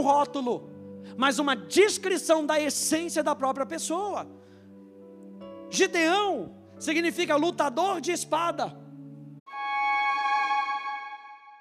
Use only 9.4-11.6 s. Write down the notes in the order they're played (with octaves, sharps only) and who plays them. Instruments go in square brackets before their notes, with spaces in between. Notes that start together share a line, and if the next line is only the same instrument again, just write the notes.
[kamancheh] G#5 C#6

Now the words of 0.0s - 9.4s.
rótulo mas uma descrição da essência da própria pessoa. Gideão significa lutador de espada.